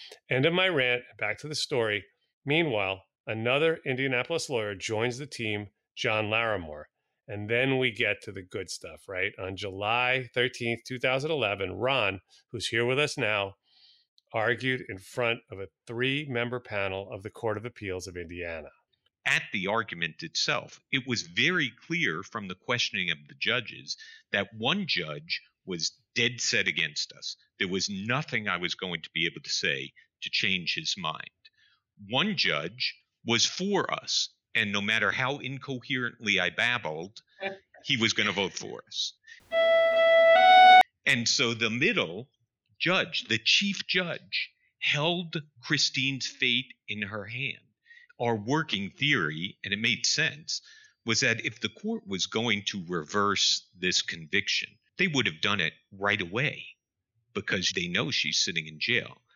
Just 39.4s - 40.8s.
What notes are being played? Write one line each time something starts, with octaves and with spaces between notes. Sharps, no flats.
E5
E5
F#5